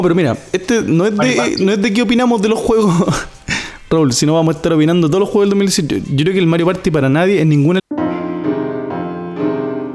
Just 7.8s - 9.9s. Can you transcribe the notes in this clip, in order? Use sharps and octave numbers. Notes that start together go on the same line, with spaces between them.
D4
F2 D#4
C3 D#3 G#3 D4
F2
C3 D#3 G#3 D4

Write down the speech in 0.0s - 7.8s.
pero mira, este no es Mario de, Party. no es de qué opinamos de los juegos, Raúl, si no vamos a estar opinando todos los juegos del 2018. Yo creo que el Mario Party para nadie en ninguna